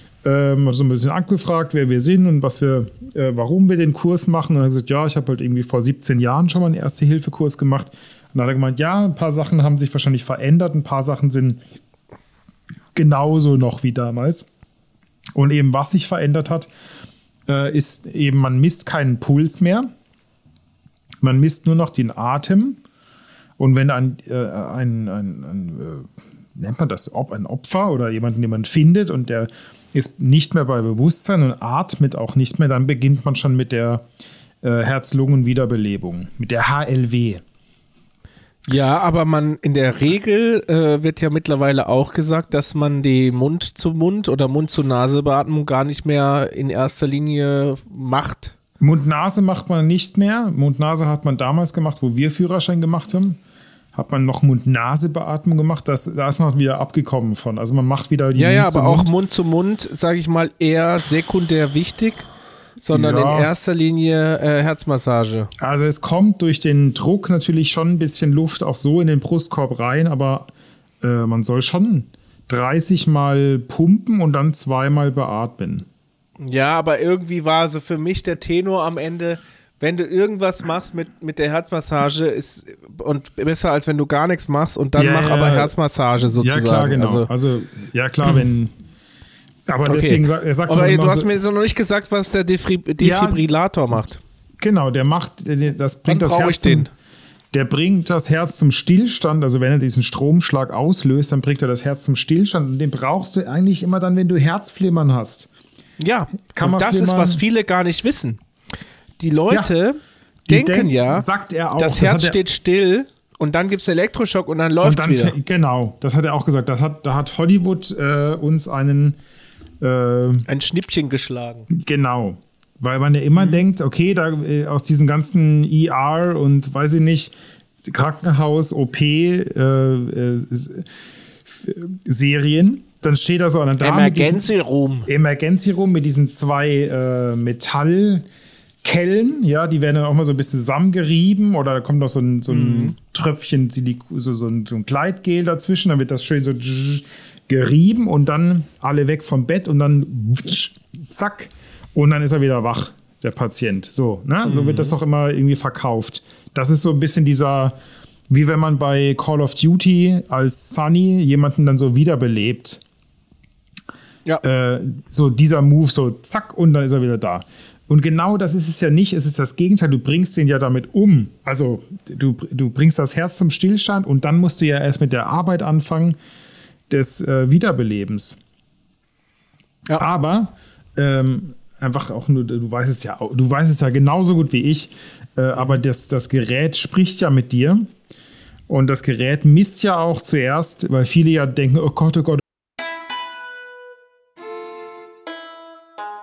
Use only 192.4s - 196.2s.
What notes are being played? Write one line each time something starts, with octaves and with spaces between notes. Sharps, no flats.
E4
B4
F4 A4
E4
G#3